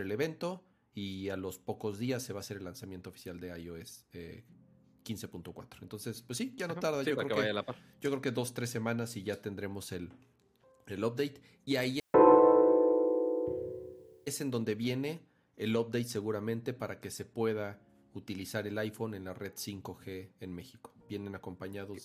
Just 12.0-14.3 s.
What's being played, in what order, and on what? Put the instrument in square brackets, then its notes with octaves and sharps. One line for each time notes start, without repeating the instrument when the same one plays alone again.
[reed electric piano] D#4 E4 F#4 A4 B4 C5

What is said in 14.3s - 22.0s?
es en donde viene el update seguramente para que se pueda utilizar el iPhone en la red 5G en México. Vienen acompañados